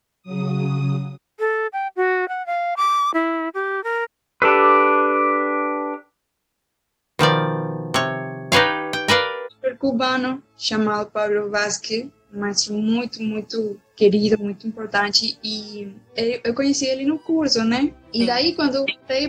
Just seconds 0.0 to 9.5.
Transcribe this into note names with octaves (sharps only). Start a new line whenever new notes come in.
C#3 F#3 D#6
A4
G5
F#4
F#5
F5
D6
E4
G4
A#4
D4 G4 A4 B4
B2 D#3 F3 D5
C3 C#5
D#4 G4 B4 C#5 F5
G5
A#4 B4 D5 F5